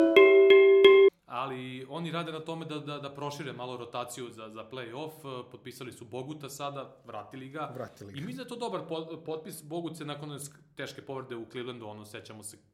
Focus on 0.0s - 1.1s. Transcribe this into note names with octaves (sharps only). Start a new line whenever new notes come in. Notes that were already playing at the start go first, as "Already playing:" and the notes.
Already playing: E4 C#5
G4
G4
G4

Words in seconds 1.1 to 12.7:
ali oni rade na tome da, da, da prošire malo rotaciju za, za play-off, potpisali su Boguta sada, vratili ga. Vratili ga. I mislim da je to dobar potpis, Bogut se nakon teške povrede u Clevelandu, ono, sećamo se